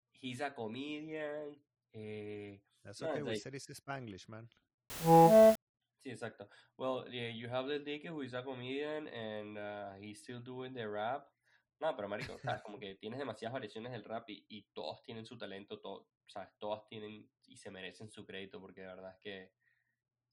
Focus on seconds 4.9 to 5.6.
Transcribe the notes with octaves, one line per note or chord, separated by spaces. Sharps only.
E3
A3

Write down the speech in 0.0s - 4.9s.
He's a comedian. Eh, That's okay, we said it's Spanglish, man.